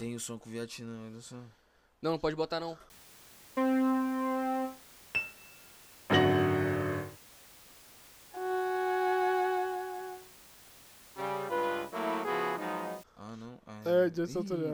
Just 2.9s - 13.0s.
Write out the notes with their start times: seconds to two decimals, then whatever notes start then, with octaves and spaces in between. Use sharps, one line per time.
3.57 C4
5.15 E7
6.10 G#1 F#2 D3 F#4 A#6 F#7
8.37 F#4 G#5
11.17 C#3 G3
11.50 C#2 G2 F4 B4
11.93 F#3 A3 A#3 E4
12.25 C#3 F3 B3 E4 F#4 G#4
12.58 F3 F#3 G#3 B3 D#4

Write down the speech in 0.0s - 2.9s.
tem o som com o Vietnã, olha só. Não, não pode botar não.